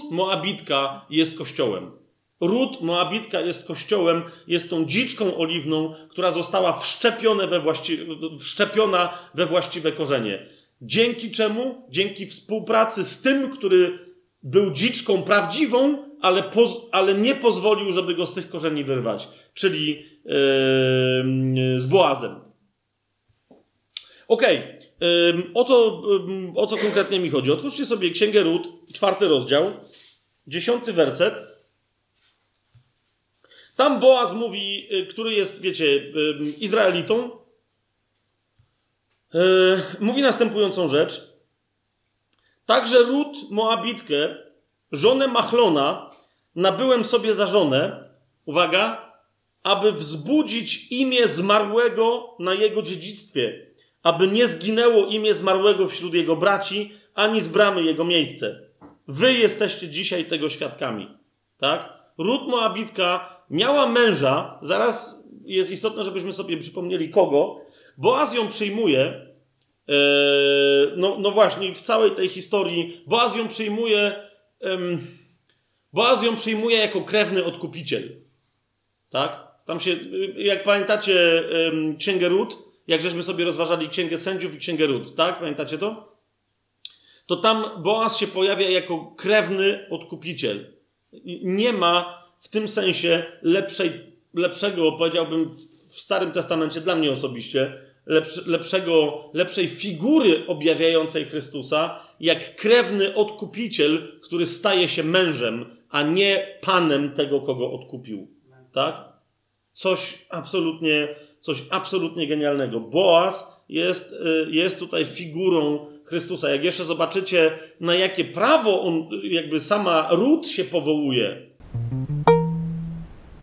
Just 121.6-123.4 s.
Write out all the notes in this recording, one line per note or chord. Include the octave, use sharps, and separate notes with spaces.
A#2
C3
D3
E3 A#4